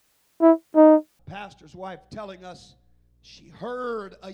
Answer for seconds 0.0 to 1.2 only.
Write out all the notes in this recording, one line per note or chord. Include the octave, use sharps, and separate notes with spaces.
E4
D#4